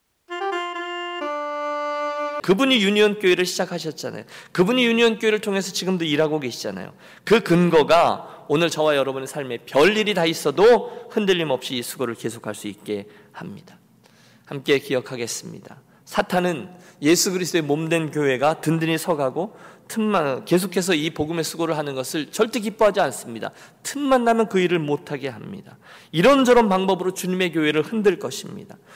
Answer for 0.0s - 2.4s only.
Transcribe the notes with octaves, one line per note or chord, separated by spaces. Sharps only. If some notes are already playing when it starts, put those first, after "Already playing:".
F4
G4
F4
F4
D4